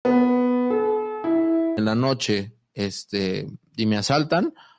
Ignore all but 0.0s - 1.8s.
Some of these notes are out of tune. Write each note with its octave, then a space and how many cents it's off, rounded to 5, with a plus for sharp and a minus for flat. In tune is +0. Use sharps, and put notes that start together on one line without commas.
B3 +5
A4 -40
E4 -5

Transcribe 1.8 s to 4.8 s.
en la noche este, y me asaltan,